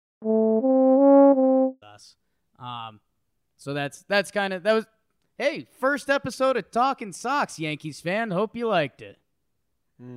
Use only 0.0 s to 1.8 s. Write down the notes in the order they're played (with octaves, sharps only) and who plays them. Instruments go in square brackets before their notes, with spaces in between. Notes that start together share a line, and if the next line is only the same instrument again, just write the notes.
[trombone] A3
C4
C#4
C4